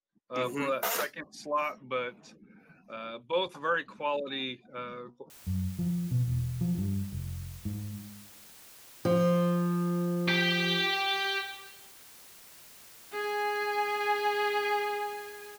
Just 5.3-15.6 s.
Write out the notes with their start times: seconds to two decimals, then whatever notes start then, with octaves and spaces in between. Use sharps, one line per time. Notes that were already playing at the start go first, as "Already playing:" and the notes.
5.47 F#2
5.79 F3
6.11 B2
6.27 E1
6.61 F3
6.78 G2
7.12 F1
7.65 G#2
9.05 F3
10.28 G4 G5
13.12 G#4 G#5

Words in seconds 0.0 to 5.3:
uh, mm-hmm. for that second slot. But uh, both very quality uh,